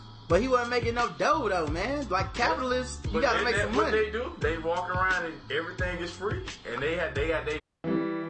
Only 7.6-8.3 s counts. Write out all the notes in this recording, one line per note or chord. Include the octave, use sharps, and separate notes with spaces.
E3 G3